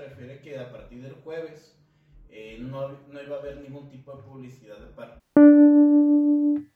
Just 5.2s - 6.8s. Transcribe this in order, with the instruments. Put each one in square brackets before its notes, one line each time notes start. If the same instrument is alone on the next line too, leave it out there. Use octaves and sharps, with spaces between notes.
[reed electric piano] D4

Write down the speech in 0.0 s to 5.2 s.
refiere que a partir del jueves eh, no, no iba a haber ningún tipo de publicidad de, par-